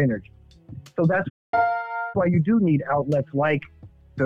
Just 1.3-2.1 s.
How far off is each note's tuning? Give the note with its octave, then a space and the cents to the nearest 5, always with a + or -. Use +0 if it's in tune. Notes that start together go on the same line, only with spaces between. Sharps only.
A#4 -30 F5 +0